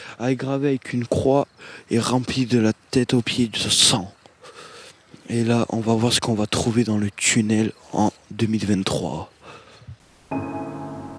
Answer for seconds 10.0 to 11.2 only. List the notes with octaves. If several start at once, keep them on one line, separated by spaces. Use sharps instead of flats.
G1 F#2 A2 C4 G#5 D#7